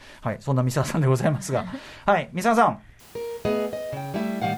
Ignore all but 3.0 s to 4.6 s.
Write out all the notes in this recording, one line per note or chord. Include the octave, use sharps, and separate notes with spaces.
A#4
A3 B3 G#4 D#5
D#5
C#3 G5
G3 A3 E4 E5
A2 D#3 G3 C4 F5 F#5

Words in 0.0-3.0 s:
はい、そんな三沢さんでございますが、はい、三沢さん、